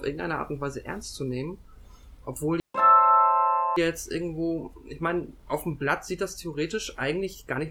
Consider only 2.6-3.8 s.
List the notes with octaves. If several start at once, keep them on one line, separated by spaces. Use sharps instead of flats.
C5 C#5 E5 A5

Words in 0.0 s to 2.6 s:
irgendeine Art und Weise ernst zu nehmen. Obwohl